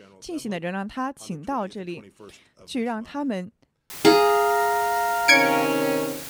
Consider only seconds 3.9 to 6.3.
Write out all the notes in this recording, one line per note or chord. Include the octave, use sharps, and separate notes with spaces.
G#4 F5 A#5
C3 D#3 C#4 G#6 C#7 D7